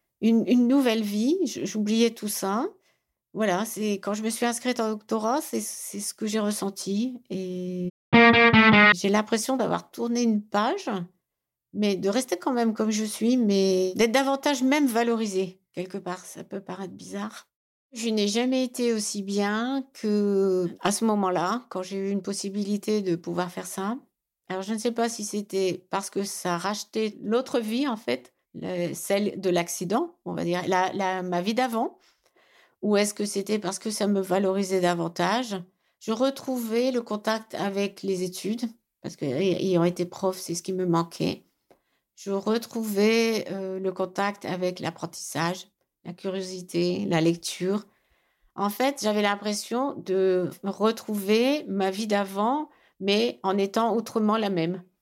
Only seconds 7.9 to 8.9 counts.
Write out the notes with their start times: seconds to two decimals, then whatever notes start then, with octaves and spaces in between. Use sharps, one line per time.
8.14 A#3
8.34 A#3
8.54 A3
8.73 G#3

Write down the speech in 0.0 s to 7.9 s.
une, nouvelle vie. J'oubliais tout ça. Voilà, c'est quand je me suis inscrite en doctorat, c'est ce que j'ai ressenti et